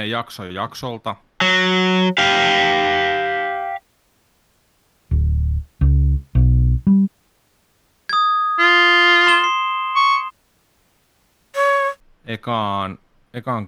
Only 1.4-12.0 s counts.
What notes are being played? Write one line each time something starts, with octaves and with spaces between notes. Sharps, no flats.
F#3
G4 F5
D1
C#2
B1
G3
D#6 G#6
F4
C6 E7 G7
C7
C#6
C#5